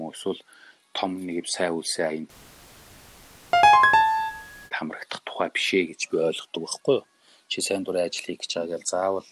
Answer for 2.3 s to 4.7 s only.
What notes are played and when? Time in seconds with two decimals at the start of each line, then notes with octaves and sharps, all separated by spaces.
3.53 F5
3.63 G#5
3.73 C6
3.83 G#6
3.93 A5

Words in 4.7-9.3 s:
хамрагдах тухай бишээ гэж би ойлгодог байхгүй юу? Чи сайн дурын ажил хийх гэж байгаа л заавал